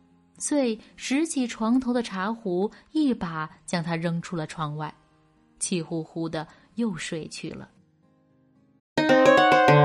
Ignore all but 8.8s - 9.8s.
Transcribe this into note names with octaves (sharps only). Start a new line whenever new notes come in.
D#4
C4
C#5
F#5
C5
D3